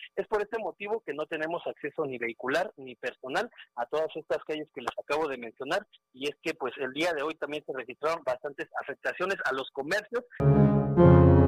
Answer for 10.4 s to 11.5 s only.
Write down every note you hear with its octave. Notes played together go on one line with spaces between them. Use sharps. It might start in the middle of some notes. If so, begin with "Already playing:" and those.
Already playing: D2 C#3
G#3
F2 C#3 F3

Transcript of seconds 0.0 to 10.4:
Es por este motivo que no tenemos acceso ni vehicular ni personal a todas estas calles que les acabo de mencionar, y es que pues el día de hoy también se registraron bastantes afectaciones a los comercios